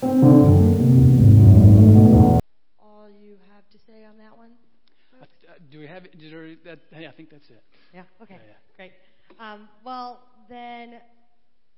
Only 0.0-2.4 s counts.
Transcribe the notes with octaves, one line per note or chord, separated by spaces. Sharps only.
C4
D3
F#2
A#3
C3
E2
G#1
F#2
G#1
A3
B2
E2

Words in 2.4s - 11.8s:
all you have to say on that one? Uh, do we have? Is there, that, hey, I think that's it. Yeah. Okay. Yeah, yeah. Great. Um, well, then.